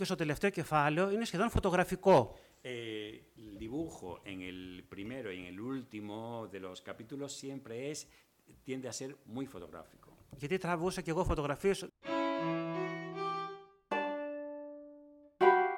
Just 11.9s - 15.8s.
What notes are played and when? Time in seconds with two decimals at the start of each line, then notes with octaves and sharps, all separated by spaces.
12.03 C#4 E4 C#5
12.41 E3
12.74 F#4
13.15 G4
13.91 D4 D5 A5
15.41 F#4 G4 F5 B5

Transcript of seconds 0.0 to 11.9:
στο τελευταίο κεφάλαιο είναι σχεδόν φωτογραφικό. Eh, el dibujo en el primero y en el último de los capítulos siempre es, tiende a ser muy fotográfico. Γιατί τραβούσα και εγώ φωτογραφίες